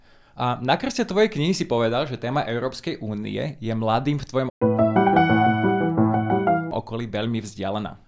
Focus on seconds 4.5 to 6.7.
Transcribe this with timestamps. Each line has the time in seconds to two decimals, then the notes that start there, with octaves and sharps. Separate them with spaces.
4.61 A2 B4
4.79 A2 E5
4.96 G3 F#5
5.06 G5
5.13 E3 F#5
5.29 A2
5.46 A2
5.63 G3
5.80 E3
5.97 A2
6.14 A2 F#5
6.30 G3 F#5
6.47 E3 F5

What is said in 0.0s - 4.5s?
A na krste tvojej knihy si povedal, že téma Európskej únie je mladým v tvojom